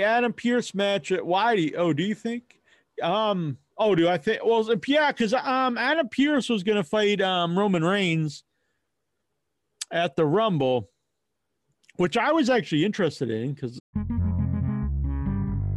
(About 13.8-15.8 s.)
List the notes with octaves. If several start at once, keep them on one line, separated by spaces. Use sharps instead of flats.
F1 G#3
A#3
F2
G#3
C3 G#3
G#3
C3
G#3
C#2
C#3
G1 G3
G1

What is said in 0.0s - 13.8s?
Adam Pearce match at Whitey? Oh, do you think? Um, oh, do I think? Well, yeah, because um, Adam Pearce was going to fight um, Roman Reigns at the Rumble, which I was actually interested in because